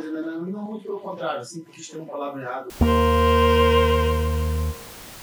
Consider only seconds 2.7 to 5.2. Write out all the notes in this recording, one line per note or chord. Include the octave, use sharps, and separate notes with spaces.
D#2 A#3 A#4 C5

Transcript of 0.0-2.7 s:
Não, não, não muito pelo contrário, sempre quis ter uma palavra errada.